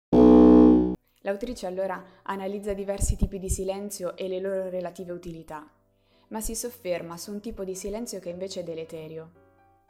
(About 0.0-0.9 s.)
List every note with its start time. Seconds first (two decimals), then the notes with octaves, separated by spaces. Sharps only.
0.13 B1